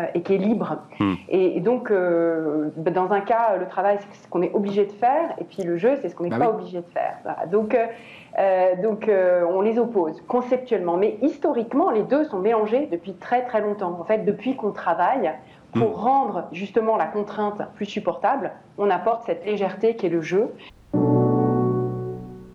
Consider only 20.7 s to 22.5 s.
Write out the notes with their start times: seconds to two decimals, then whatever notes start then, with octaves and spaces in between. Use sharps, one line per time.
20.93 B2 F#3 A3 D4
21.16 F#4
21.38 F#4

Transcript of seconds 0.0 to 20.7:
et qui est libre. Hmm. Et, donc euh, dans un cas, le travail c'est ce qu'on est obligé de faire et puis le jeu c'est ce qu'on n'est Bah pas oui. obligé de faire. Voilà. Donc euh, donc euh, on les oppose conceptuellement, mais historiquement les deux sont mélangés depuis très très longtemps. En fait, depuis qu'on travaille, pour Mm. rendre justement la contrainte plus supportable, on apporte cette légèreté qui est le jeu.